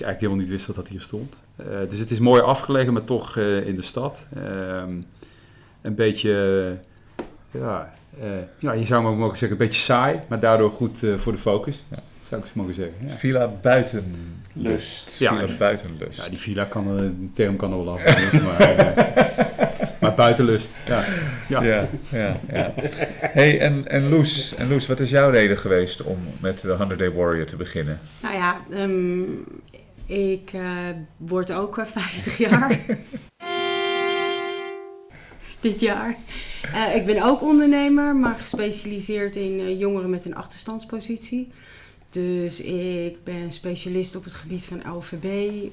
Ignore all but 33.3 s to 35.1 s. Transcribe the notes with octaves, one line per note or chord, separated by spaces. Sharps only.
F4 G4